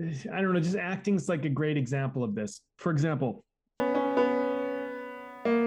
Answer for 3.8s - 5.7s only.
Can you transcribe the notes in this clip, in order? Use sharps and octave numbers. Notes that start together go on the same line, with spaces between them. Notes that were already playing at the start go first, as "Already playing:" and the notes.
Already playing: B3 C#4
C#4
B3
A#3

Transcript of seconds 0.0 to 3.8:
I don't know, just acting's like a great example of this. For example,